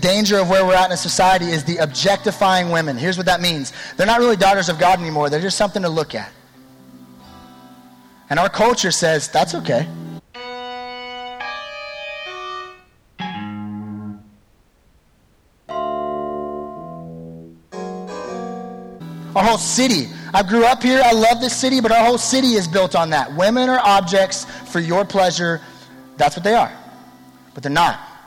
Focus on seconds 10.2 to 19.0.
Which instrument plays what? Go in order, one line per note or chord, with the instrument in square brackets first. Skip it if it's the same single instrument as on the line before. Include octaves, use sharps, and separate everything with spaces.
[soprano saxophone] B3 [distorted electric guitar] F#5
[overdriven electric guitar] D5 [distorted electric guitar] D#5 [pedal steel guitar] G#5
[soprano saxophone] F#4
[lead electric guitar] F#3 G#5
G#2
[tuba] D2 [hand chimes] E5 F5 C6
[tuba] E2
[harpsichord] F#3 G#3 A#4
C4 D4 D#4 G#4 B4
B2 F#3 A#3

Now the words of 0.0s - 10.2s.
danger of where we're at in society is the objectifying women. Here's what that means. They're not really daughters of God anymore. They're just something to look at. And our culture says, that's okay.